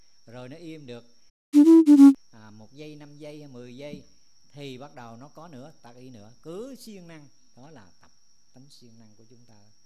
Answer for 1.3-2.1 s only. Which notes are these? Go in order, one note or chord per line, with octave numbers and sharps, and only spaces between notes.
D4
E4
D4
C#4